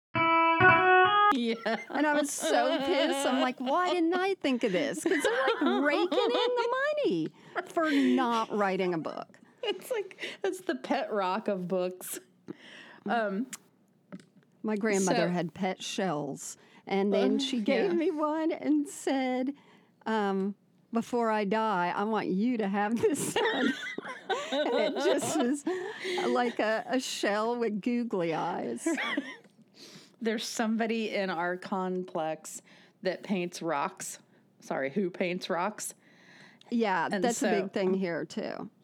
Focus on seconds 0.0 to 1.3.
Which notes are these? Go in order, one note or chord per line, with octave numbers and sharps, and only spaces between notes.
E4
F#4
E4
F#4
G#4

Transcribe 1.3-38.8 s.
Yeah, And I was so pissed. I'm like, why didn't I think of this? Because they're like raking in the money for not writing a book. it's like it's the pet rock of books. Um, My grandmother So- had pet shells, and then she gave yeah. me one and said, um, "Before I die, I want you to have this one." and it just was like a, a shell with googly eyes. There's somebody in our complex that paints rocks. Sorry, who paints rocks? Yeah, And that's so- a big thing here too.